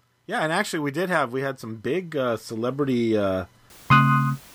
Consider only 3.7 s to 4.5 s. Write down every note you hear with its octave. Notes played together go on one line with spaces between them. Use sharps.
C#3 A3 C4 C6 D#6 F#6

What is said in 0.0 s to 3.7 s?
Yeah, and actually, we did have we had some big uh, celebrity uh,